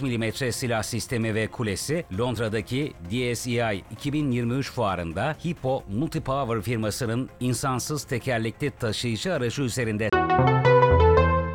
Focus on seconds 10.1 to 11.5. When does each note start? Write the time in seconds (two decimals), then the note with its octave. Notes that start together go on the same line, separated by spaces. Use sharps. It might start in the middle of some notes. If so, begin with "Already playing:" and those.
10.12 E2 F#4
10.30 F#4
10.38 C3
10.47 A4
10.65 C3 B4
10.82 B4
10.91 E2
11.00 A4
11.17 E2 C5